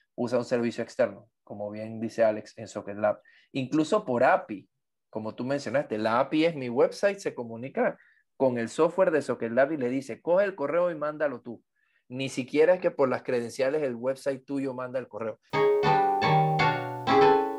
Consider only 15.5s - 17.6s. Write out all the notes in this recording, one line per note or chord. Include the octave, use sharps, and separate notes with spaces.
D#4 G#4 C#5
G3 B3 D4 F#4
D#3 G3 C#5 A5
B2 D4 F#4 C#5 F5
C4 C#4 E4 G4 G#4
A4 B4 G#5